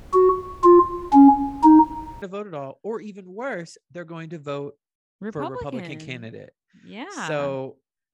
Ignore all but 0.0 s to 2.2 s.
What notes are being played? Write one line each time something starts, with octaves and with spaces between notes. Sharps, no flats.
F#4
F4
C#4
D#4